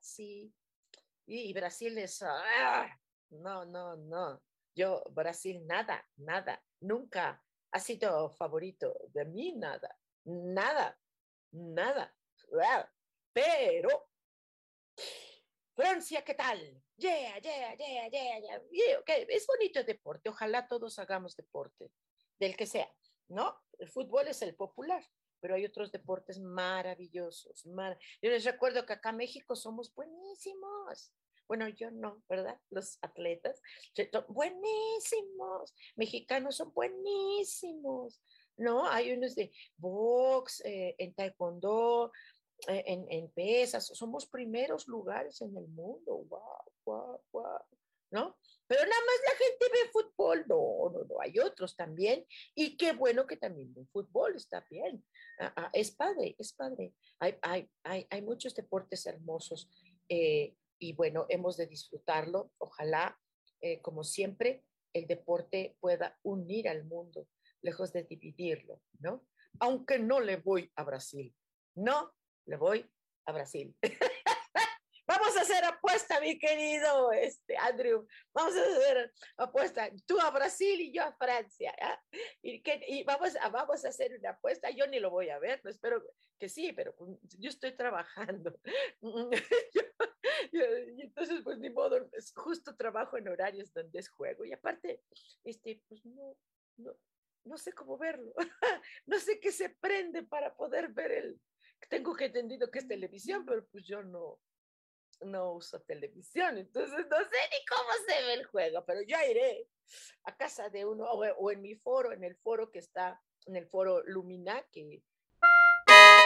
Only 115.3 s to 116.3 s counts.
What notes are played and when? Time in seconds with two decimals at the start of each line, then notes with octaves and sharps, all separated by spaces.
115.43 F5
115.88 G#4 D#5 B5